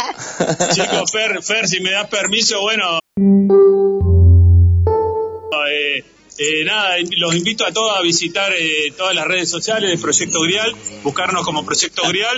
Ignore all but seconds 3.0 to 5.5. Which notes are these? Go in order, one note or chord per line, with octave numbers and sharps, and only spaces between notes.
G3
G4
F2
A4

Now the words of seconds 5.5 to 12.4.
eh, eh, nada, los invito a todos a visitar eh, todas las redes sociales de Proyecto Grial, buscarnos como Proyecto Grial.